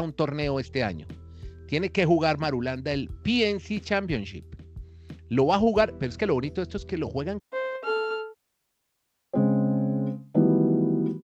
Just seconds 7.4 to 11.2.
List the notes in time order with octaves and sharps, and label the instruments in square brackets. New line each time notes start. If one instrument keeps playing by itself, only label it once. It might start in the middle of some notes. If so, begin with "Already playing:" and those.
[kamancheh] C5
A4 F6
[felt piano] C#3 G#3 C4
D#3 E3 F#3 G3 A3 B3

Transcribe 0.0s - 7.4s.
un torneo este año? tiene que jugar Marulanda el PNC Championship. Lo va a jugar, pero es que lo bonito de esto es que lo juegan